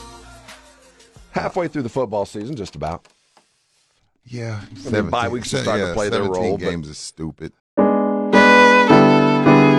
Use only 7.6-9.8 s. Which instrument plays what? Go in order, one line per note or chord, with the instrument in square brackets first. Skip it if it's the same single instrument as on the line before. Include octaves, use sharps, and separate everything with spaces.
[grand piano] G#3 B3 D4
[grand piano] G#3 B3 D4 [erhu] B4
[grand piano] D3 G3 B3 E4 [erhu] A4
[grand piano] D3 G3 B3 E4 [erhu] G#4